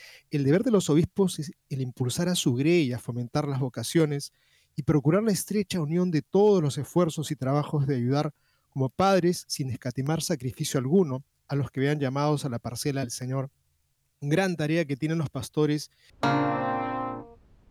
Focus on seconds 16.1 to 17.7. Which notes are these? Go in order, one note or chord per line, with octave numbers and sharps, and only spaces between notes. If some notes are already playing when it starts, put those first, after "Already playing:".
A#2 C#3 A#3 C4 D4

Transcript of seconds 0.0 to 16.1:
el deber de los obispos es el impulsar a su grey, a fomentar las vocaciones y procurar la estrecha unión de todos los esfuerzos y trabajos de ayudar como padres sin escatimar sacrificio alguno a los que vean llamados a la parcela del Señor gran tarea que tienen los pastores